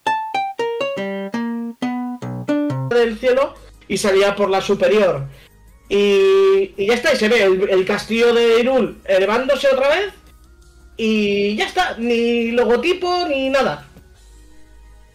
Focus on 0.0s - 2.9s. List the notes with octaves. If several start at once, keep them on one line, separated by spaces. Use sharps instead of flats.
A5
G5
A#4
C#5
G3
A#3
B3
B1
D4
C3